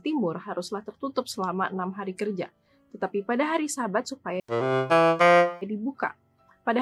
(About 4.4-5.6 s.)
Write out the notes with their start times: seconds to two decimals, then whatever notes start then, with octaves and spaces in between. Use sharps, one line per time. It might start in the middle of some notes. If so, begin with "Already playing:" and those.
4.50 A#2
4.61 C3
4.90 E3
5.20 F3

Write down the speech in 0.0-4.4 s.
timur haruslah tertutup selama enam hari kerja, tetapi pada hari sabat supaya